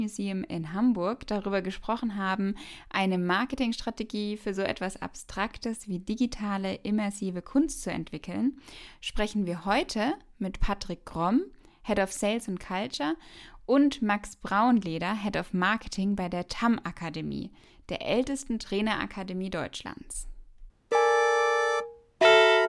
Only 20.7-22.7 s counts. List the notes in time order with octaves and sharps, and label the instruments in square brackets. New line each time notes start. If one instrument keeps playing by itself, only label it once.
[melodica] A4 D5 D6 [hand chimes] A#4 G#5
[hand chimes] F#4 F6 [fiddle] A4 [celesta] E5 [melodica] A#5 B5